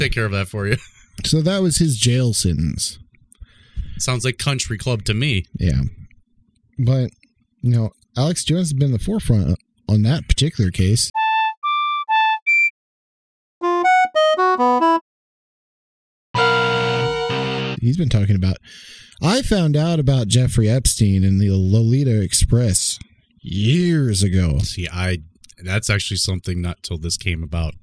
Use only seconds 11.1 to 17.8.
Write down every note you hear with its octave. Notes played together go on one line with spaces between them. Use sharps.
A5
D6
A5
D7
F4
F#5
D#5
F#4
B3
E4
B1 A#4 F5 F#5 B5 F6
C3 G3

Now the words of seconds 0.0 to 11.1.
take care of that for you. So that was his jail sentence. Sounds like country club to me. Yeah, but you know, Alex Jones has been in the forefront on that particular case.